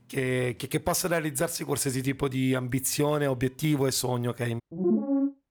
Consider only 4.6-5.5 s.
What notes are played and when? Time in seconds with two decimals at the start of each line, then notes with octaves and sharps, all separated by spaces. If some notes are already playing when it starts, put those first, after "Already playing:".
4.71 E3
4.78 F#3
4.84 F4
4.90 A3
4.97 C#4